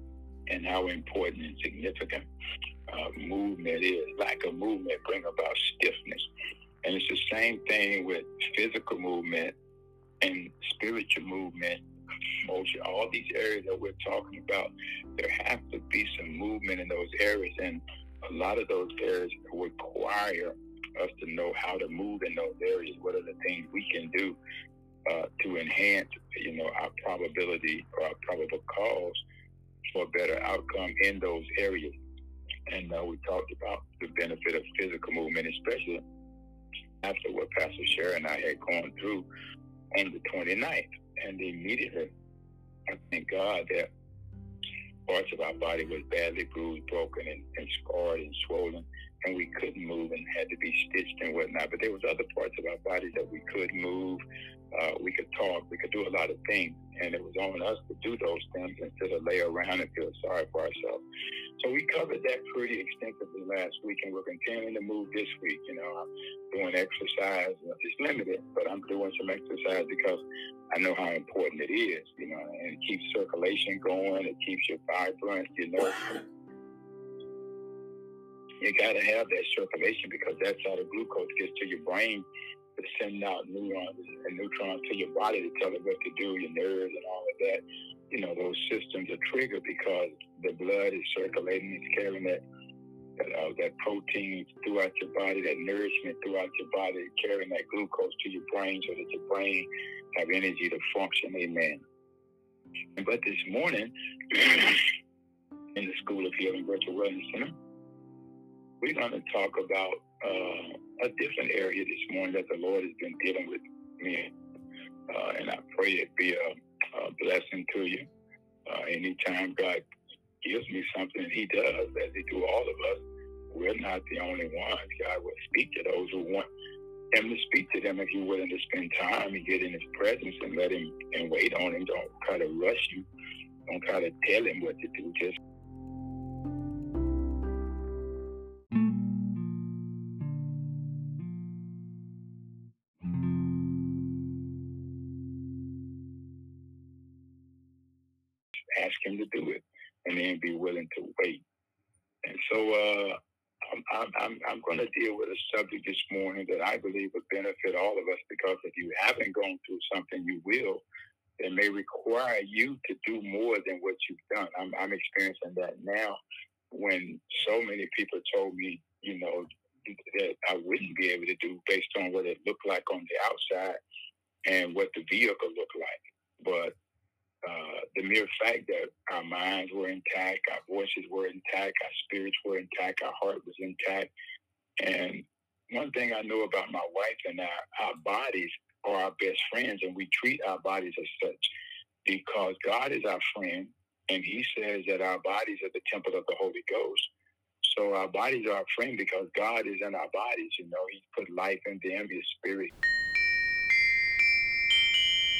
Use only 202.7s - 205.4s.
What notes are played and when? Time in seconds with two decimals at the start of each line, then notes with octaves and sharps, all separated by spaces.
202.83 A#6
203.15 D7
203.70 C7
204.19 D7
204.70 G7
204.94 F#7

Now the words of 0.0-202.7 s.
and how important and significant uh, movement is. Lack of movement bring about stiffness, and it's the same thing with physical movement and spiritual movement motion, all these areas that we're talking about, there have to be some movement in those areas. And a lot of those areas require us to know how to move in those areas. What are the things we can do uh, to enhance, you know, our probability or our probable cause for a better outcome in those areas? And uh, we talked about the benefit of physical movement, especially after what Pastor Sharon and I had gone through on the 29th. And immediately, I thank God that parts of our body was badly bruised, broken, and, and scarred and swollen. and we couldn't move and had to be stitched and whatnot. But there was other parts of our body that we could move. Uh, we could talk. We could do a lot of things, and it was on us to do those things instead of lay around and feel sorry for ourselves. So we covered that pretty extensively last week, and we're continuing to move this week. You know, I'm doing exercise. It's limited, but I'm doing some exercise because I know how important it is. You know, and it keeps circulation going. It keeps you vibrant. You know you got to have that circulation because that's how the glucose gets to your brain to send out neurons and neutrons to your body to tell it what to do, your nerves and all of that. You know, those systems are triggered because the blood is circulating, it's carrying that that, uh, that protein throughout your body, that nourishment throughout your body, carrying that glucose to your brain so that your brain have energy to function. Amen. But this morning, in the School of Healing Virtual Wellness Center, we're going to talk about uh, a different area this morning that the Lord has been dealing with me. Uh, and I pray it be a, a blessing to you. Uh, anytime God gives me something, He does, as He do all of us, we're not the only ones. God will speak to those who want Him to speak to them if you're willing to spend time and get in His presence and let Him and wait on Him. Don't try to rush you. Don't try to tell Him what to do. Just so uh, I'm, I'm, I'm going to deal with a subject this morning that I believe would benefit all of us because if you haven't gone through something, you will. It may require you to do more than what you've done. I'm, I'm experiencing that now when so many people told me, you know, that I wouldn't be able to do based on what it looked like on the outside and what the vehicle looked like. But uh, the mere fact that our minds were intact, our voices were intact, our spirits were intact, our heart was intact. And one thing I know about my wife and our bodies are our best friends, and we treat our bodies as such because God is our friend, and He says that our bodies are the temple of the Holy Ghost. So our bodies are our friend because God is in our bodies. You know, He put life in them, His Spirit.